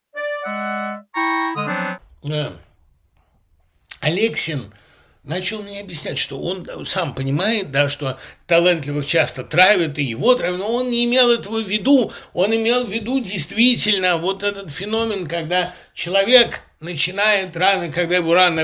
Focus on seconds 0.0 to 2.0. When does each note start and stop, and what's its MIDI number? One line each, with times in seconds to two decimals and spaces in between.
0.15 0.40 74
0.44 0.94 56
0.44 0.94 74
0.44 0.94 76
0.44 0.94 78
1.15 1.49 64
1.15 1.49 79
1.15 1.49 82
1.15 1.49 85
1.56 1.64 50
1.56 1.64 56
1.56 1.64 87
1.67 1.91 53
1.67 1.91 54
1.67 1.91 59
1.67 1.91 60
1.67 1.91 62